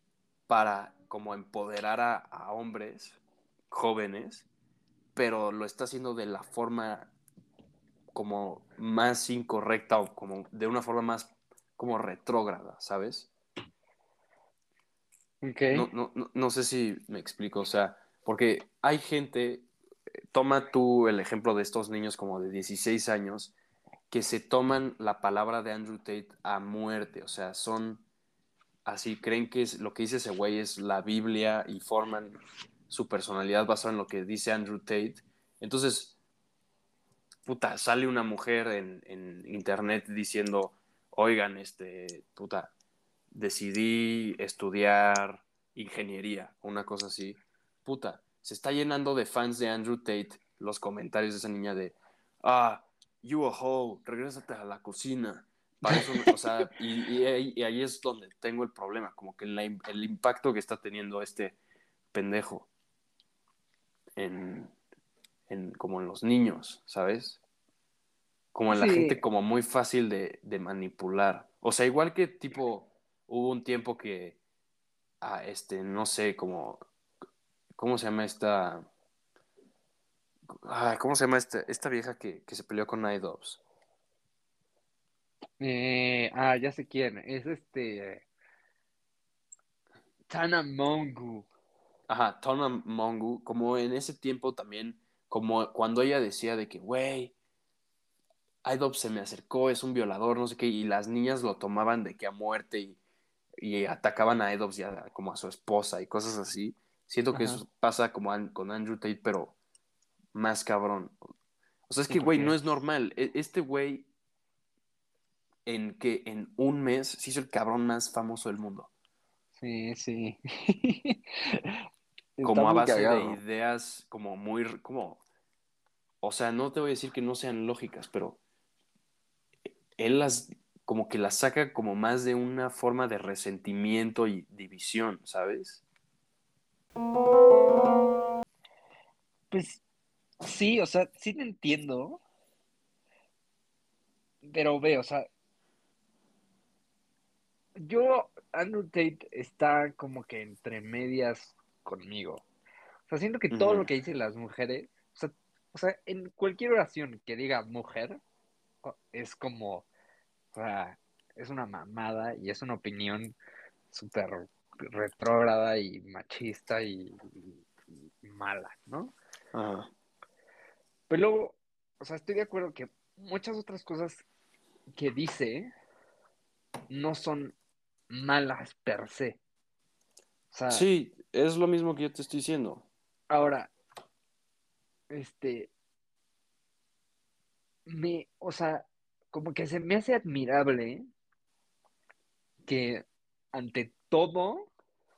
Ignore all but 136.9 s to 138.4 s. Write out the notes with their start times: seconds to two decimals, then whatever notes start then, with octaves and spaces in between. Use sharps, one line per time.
136.96 A#3
137.14 B3
137.26 B3
137.32 C4
137.50 A3
137.69 A#3
137.77 B3
137.85 A#3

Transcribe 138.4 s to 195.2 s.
Pues sí, o sea, sí te entiendo, pero ve, o sea, yo, Andrew Tate está como que entre medias conmigo. O sea, siento que todo lo que dicen las mujeres, o sea, o sea, en cualquier oración que diga mujer, es como, o sea, es una mamada y es una opinión súper retrógrada y machista y, y- y mala, ¿no? Ajá. Pero luego, o sea, estoy de acuerdo que muchas otras cosas que dice no son malas per se. O sea, Sí, es lo mismo que yo te estoy diciendo. ahora, este, me, o sea, como que se me hace admirable que ante todo,